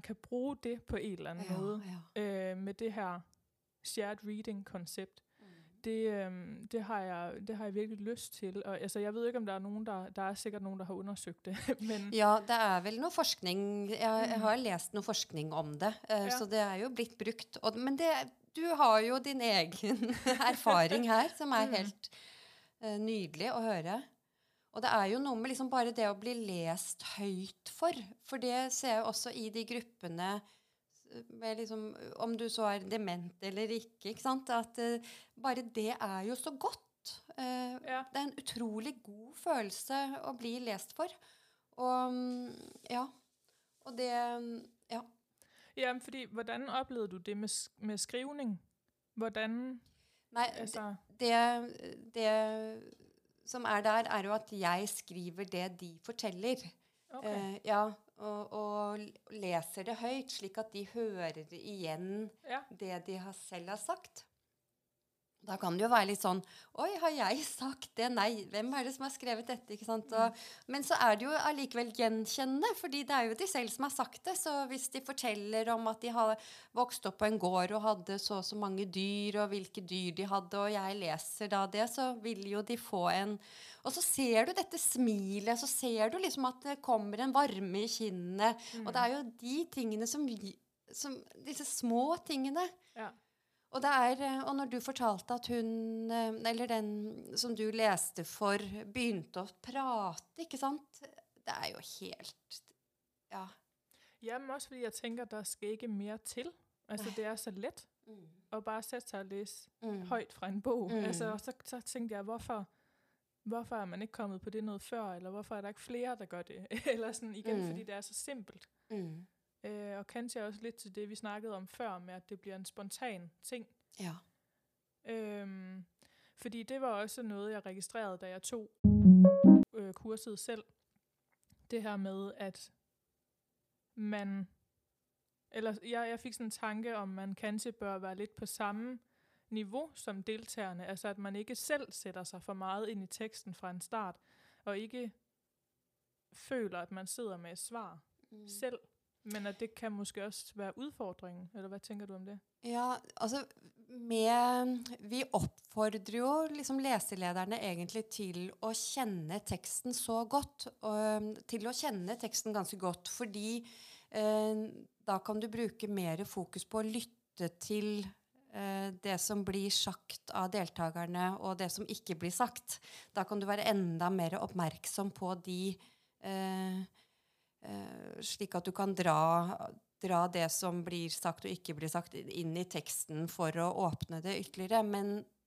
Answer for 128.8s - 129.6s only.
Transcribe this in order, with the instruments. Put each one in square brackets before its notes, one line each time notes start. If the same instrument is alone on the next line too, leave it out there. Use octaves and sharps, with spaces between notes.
[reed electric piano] D#2 G#2 G#3
F#3
C#5
G3 G#3 C4 C#4 D#4